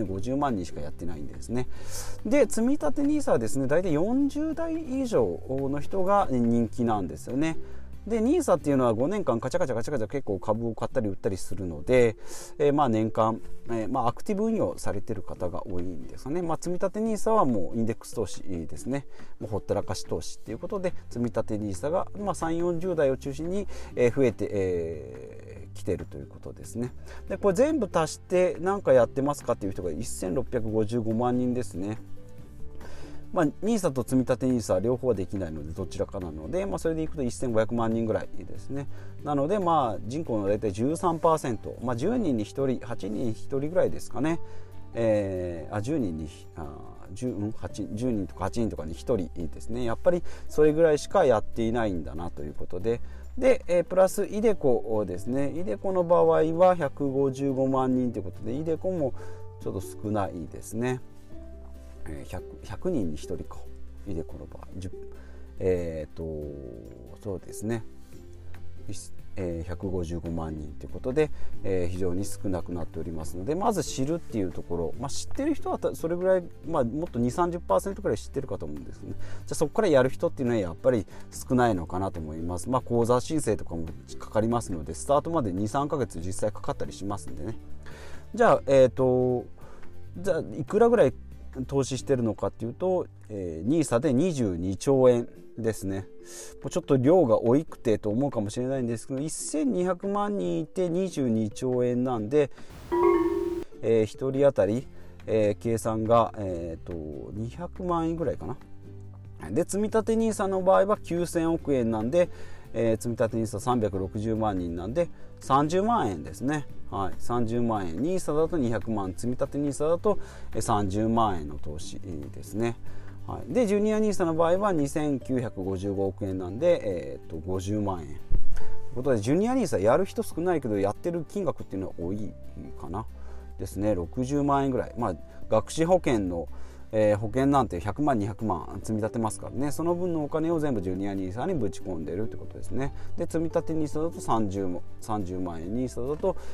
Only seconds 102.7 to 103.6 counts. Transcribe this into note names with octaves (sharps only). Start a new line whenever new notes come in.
F4
G4
E4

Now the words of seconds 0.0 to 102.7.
50万人しかやってないんですね。で積立 NISA はですね大体40代以上の人が人気なんですよね。で NISA っていうのは5年間カチャカチャカチャカチャ結構株を買ったり売ったりするので、えー、まあ年間、えー、まあアクティブ運用されてる方が多いんですよね。まあ積立 NISA はもうインデックス投資ですね。もうほったらかし投資っていうことで積立 NISA がまあ3、40代を中心に 増えて、えー、来てるということですね。で、これ全部足して何かやってますかっていう人が1655万人ですね。まあ、NISA と積立 NISA 両方はできないのでどちらかなので、まあ、それでいくと1500万人ぐらいですね。なので、まあ、人口の大体13%、まあ、10人に1人8人に1人ぐらいですかね、えー、あ10人にあ 10, 8 10人とか8人とかに1人ですね。やっぱりそれぐらいしかやっていないんだなということで。で、えー、プラスイデコですね。イデコの場合は155万人ということでイデコも ちょっと少ないですね。100, 100人に1人か。いでこの場合。えっ、ー、とそうですね、えー、155万人ということで、えー、非常に少なくなっておりますのでまず知るっていうところ、まあ、知ってる人はそれぐらい、まあ、もっと2 3 0ぐらい知ってるかと思うんですね。じゃあそこからやる人っていうのはやっぱり少ないのかなと思います。まあ口座申請とかも かかりますのでスタートまで23ヶ月実際かかったりしますんでね。じゃあえっ、ー、とじゃあいくらぐらい 投資してるのかっていうと、えー、NISA で22兆円 ですね。もうちょっと量が多くてと思うかもしれないんですけど、1200万人いて22兆円なんで、